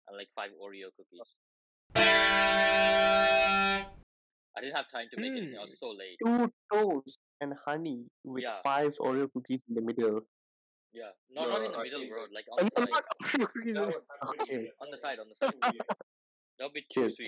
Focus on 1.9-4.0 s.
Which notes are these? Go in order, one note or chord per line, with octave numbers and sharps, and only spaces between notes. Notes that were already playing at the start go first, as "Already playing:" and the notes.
G3 A3 E4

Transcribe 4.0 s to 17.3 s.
I didn't have time to make anything. I was so late. Two toast and honey with Yeah. five Oreo cookies in the middle. Yeah, no, not in the I middle, bro. Like on the side, not Oreo cookies. That would Okay. on the side, on the side. That'll be too Cheers, sweet,